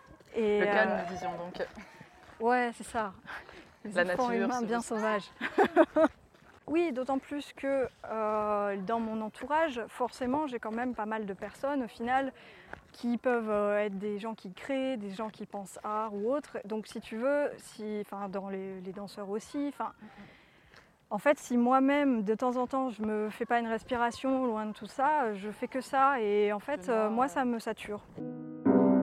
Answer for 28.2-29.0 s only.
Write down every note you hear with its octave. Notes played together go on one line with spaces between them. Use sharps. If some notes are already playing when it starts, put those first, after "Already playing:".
Already playing: D#3 B3
C2 C3 G3 B3